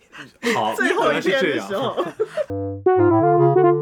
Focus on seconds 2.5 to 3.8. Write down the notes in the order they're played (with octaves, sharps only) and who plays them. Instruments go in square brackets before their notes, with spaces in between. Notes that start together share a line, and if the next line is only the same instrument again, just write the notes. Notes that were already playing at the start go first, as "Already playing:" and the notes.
Already playing: [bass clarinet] G2
[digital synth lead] F#4
[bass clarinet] G#2 [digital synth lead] F4
[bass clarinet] A2 [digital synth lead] E4
[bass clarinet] D3 [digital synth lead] F4
[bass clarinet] C#3
[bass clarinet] D3 [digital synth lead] F#4
[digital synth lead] F4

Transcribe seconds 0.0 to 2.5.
好，最后一天的时。候， 哦